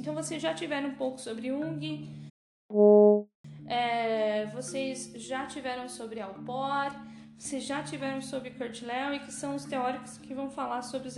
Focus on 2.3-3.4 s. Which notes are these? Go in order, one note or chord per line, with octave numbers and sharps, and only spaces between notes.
G#3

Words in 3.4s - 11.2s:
é, vocês já tiveram sobre Alpor, vocês já tiveram sobre Kurt Lewin, que são os teóricos que vão falar sobre os